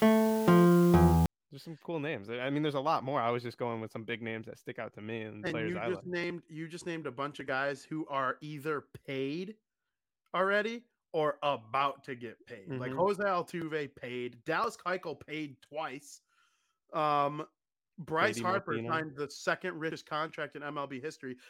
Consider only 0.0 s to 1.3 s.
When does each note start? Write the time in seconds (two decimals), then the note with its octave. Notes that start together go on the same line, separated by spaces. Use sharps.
0.02 A3
0.48 F3
0.94 E2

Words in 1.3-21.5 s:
There's some cool names. I mean, there's a lot more. I was just going with some big names that stick out to me and, and players you I just like. named you just named a bunch of guys who are either paid already or about to get paid. Mm-hmm. Like Jose Altuve paid, Dallas Keuchel paid twice. Um, Bryce Harper Martino. signed the second richest contract in MLB history.